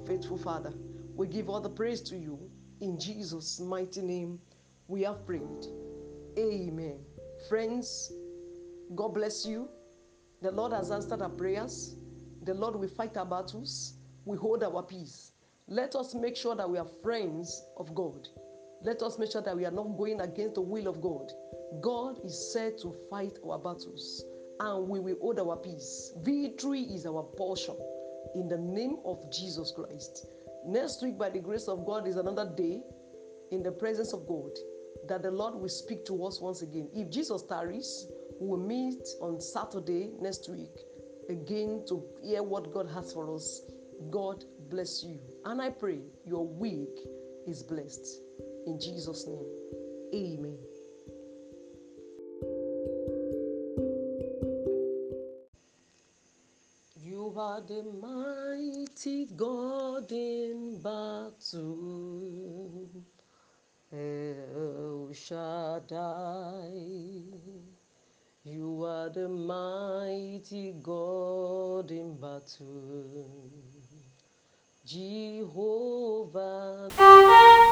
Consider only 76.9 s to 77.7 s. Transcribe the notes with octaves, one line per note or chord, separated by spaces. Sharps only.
G4
A#4